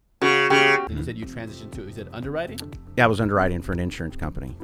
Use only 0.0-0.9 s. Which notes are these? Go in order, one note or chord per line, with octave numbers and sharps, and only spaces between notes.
C#3 F#4
C#3 G4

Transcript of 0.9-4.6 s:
then you said you transitioned to, you said underwriting? Yeah, I was underwriting for an insurance company.